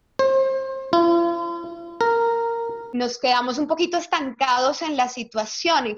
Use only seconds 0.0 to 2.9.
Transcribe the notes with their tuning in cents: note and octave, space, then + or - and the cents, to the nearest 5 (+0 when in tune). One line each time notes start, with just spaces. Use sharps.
C5 +30
F4 -45
A#4 -10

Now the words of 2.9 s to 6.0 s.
nos quedamos un poquito estancados en la situación. En